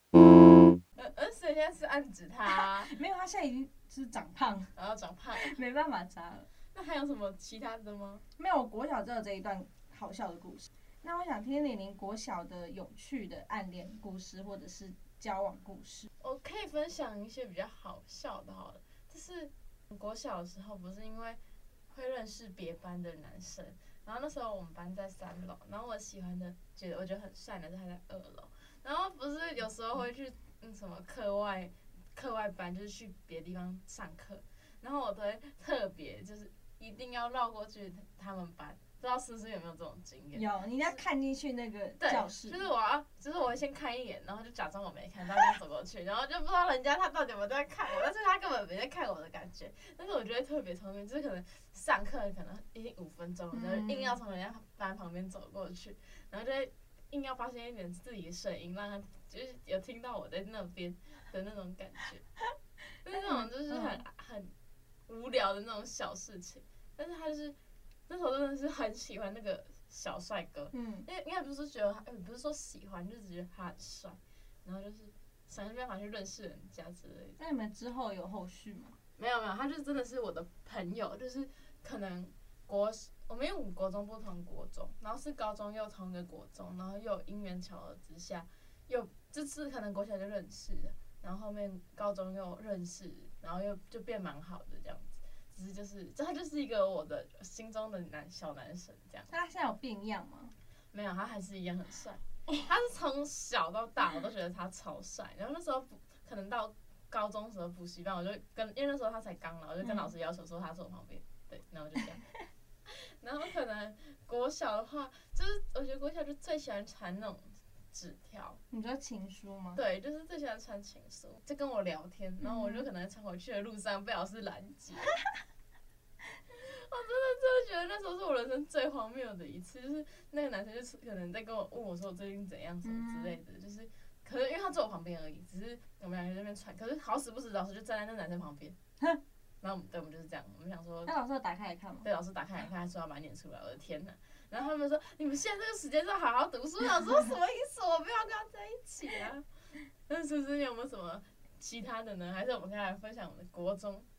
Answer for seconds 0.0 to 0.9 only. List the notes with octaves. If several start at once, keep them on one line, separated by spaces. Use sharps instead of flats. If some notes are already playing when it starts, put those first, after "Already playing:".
F2 E4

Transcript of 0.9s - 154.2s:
呃呃，所以现在是暗指他、啊？没有，他现在已经是长胖，然后长胖，没办法渣了。那还有什么其他的吗？没有，国小只有这一段好笑的故事。那我想听玲玲国小的有趣的暗恋故事，或者是。交往故事，我可以分享一些比较好笑的，好了，就是国小的时候，不是因为会认识别班的男生，然后那时候我们班在三楼，然后我喜欢的，觉得我觉得很帅的是他在二楼，然后不是有时候会去嗯什么课外课外班，就是去别的地方上课，然后我都会特别就是一定要绕过去他们班。不知道思思有没有这种经验？有，你要看进去那个教室。就是我要，就是我会先看一眼，然后就假装我没看，然后走过去，然后就不知道人家他到底有没有在看我，但是他根本没在看我的感觉。但是我觉得特别聪明，就是可能上课可能已经五分钟，然后硬要从人家班旁边走过去，然后就会硬要发现一点自己的声音，让他就是有听到我在那边的那种感觉。就是那种就是很很无聊的那种小事情，但是他就是。那时候真的是很喜欢那个小帅哥，嗯，因为应该不是觉得他，欸、不是说喜欢，就是觉得他很帅，然后就是想尽办法去认识人家之类的。那你们之后有后续吗？没有没有，他就真的是我的朋友，就是可能国我们因为我们国中不同国中，然后是高中又同一个国中，然后又因缘巧合之下，又这次可能国小就认识了，然后后面高中又认识，然后又就变蛮好的这样子。只是就是，这他就是一个我的心中的男小男神这样。他现在有变样吗？没有，他还是一样很帅。他是从小到大我都觉得他超帅。然后那时候可能到高中时候补习班，我就跟因为那时候他才刚来，我就跟老师要求说他坐我旁边。对，然后就这样。然后可能国小的话，就是我觉得国小就最喜欢传那种纸条。你说情书吗？对，就是最喜欢传情书，就跟我聊天，然后我就可能传回去的路上被老师拦截。我真的真的觉得那时候是我人生最荒谬的一次，就是那个男生就是可能在跟我问我说我最近怎样什么之类的，就是可能因为他坐我旁边而已，只是我们两个在那边传，可是好死不死老师就站在那男生旁边。然后我们对，我们就是这样，我们想说，那老师打开来看吗？对，老师打开来看，还说要把它念出来，我的天哪！然后他们说，你们现在这个时间是要好好读书，我 想说什么意思？我不要跟他在一起啊！那是不是你有没有什么其他的呢？还是我们可以来分享我们的国中？